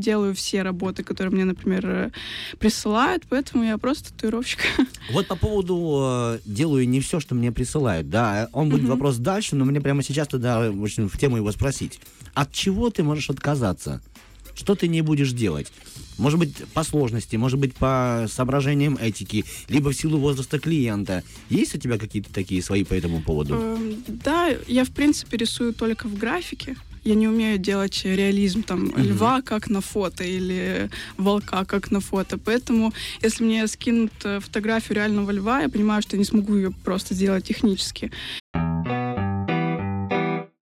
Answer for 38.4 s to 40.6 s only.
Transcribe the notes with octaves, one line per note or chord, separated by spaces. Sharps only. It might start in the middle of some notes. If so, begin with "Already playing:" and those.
E2
B2 B3
G2
E3 G3 B3
G2
E3 G3 B3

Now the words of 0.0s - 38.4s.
делаю все работы, которые мне, например, э, присылают, поэтому я просто татуировщик. Вот по поводу э, делаю не все, что мне присылают, да, он будет вопрос дальше, но мне прямо сейчас тогда очень в тему его спросить. От чего ты можешь отказаться? Что ты не будешь делать? Может быть, по сложности, может быть, по соображениям этики, либо в силу возраста клиента. Есть у тебя какие-то такие свои по этому поводу? Эм, Да, я, в принципе, рисую только в графике. Я не умею делать реализм, там, льва как на фото или волка как на фото. Поэтому, если мне скинут э, фотографию реального льва, я понимаю, что я не смогу ее просто сделать технически.